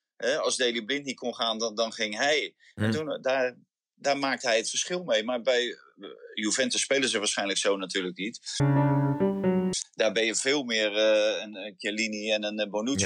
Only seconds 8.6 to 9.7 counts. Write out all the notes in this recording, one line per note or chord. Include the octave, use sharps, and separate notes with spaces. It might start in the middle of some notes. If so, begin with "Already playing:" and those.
Already playing: C#3 C#4 D4
D4
G3
F#3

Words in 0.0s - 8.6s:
als Daily Blind niet kon gaan, dan, dan ging hij. Hmm. En toen, daar, daar maakt hij het verschil mee. Maar bij Juventus spelen ze waarschijnlijk zo natuurlijk niet.